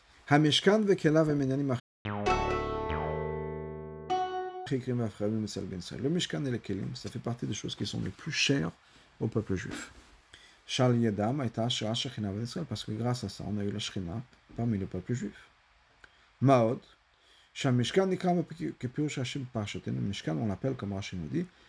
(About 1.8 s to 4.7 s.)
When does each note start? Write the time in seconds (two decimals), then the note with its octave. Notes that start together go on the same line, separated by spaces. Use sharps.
2.05 G#2
2.26 D1 F#4 A4 E5
2.50 A3
2.89 D#2
4.10 F#4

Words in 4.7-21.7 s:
Mishkan et les Kelim, ça fait partie des choses qui sont les plus chères au peuple juif. Parce que grâce à ça, on a eu la Shekhinah parmi le peuple juif. Maod, on l'appelle comme Rachid nous dit,